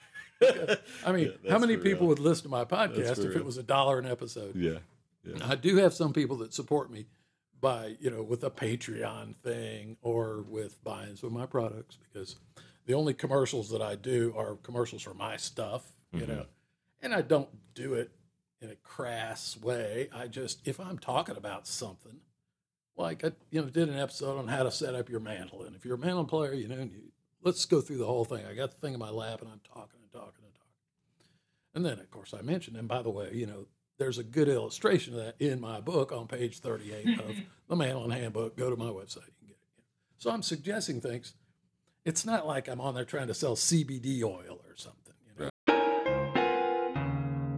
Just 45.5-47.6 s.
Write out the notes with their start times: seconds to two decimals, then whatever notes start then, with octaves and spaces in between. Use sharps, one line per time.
45.68 D#4 E4 A#4 C#5 G#5 A#5
46.06 C#2 C5
46.35 C4 F4 A#4 B4 F#5 G#5
46.96 D#2 C#3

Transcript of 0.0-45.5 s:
I mean, Yeah, how many people real. would listen to my podcast for if it was a dollar an episode? yeah. I do have some people that support me by, you know, with a Patreon thing or with buying some of my products because the only commercials that I do are commercials for my stuff, you mm-hmm. know, and I don't do it in a crass way. I just, if I'm talking about something, like I, you know, did an episode on how to set up your mandolin. If you're a mandolin player, you know, and you, let's go through the whole thing. I got the thing in my lap and I'm talking and talking and talking. And then, of course, I mentioned, and by the way, you know, there's a good illustration of that in my book on page 38 of the Mandolin Handbook. Go to my website, you can get it. So I'm suggesting things. It's not like I'm on there trying to sell CBD oil or something, you know,